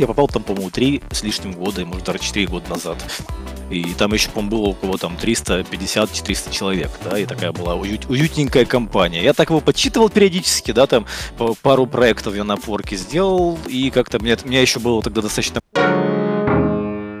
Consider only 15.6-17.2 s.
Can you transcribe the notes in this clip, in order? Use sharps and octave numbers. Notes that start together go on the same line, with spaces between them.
D3 F3 F#3 G#3 A#4 C#5 F#5
E2 G#2 C3 C#4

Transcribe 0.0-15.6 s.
я попал там, по-моему, три с лишним года, может, даже четыре года назад. И там еще, по-моему, было около там 350-400 человек, да, и такая была уют, уютненькая компания. Я так его подсчитывал периодически, да, там пару проектов я на Upwork сделал, и как-то мне, у меня еще было тогда достаточно